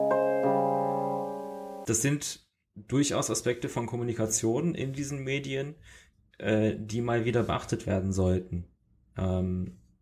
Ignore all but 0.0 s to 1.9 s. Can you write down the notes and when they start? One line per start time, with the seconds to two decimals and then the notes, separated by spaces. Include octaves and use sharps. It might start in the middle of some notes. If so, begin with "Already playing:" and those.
Already playing: C#3 G#3
0.11 C5
0.43 C#3 G3